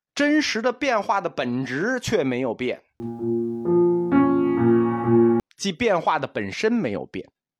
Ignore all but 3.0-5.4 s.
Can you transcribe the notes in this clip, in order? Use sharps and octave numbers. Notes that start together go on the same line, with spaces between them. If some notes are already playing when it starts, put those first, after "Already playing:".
Already playing: A#2
A#2
F3
C#4
A#2
A#2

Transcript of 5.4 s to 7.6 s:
即变化的本身没有变。